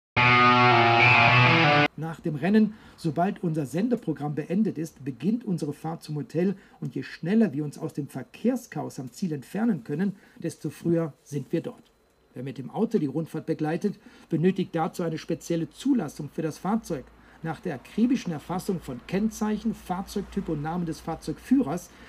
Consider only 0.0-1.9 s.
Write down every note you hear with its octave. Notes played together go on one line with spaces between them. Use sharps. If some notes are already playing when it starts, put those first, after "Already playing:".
B2
A#2
B2
A#2
B2
E3
D3